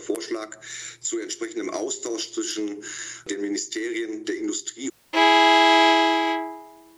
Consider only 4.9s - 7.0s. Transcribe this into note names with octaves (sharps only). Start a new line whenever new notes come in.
E4 G#4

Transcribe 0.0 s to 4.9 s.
Vorschlag zu entsprechendem Austausch zwischen den Ministerien der Industrie